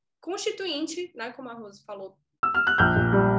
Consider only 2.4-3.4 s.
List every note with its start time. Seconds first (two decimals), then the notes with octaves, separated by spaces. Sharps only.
2.43 E6
2.54 F6
2.67 F#6
2.78 A#1 F6 G6
2.96 A#2
3.13 G3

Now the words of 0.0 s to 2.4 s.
constituinte, né, como a Rose falou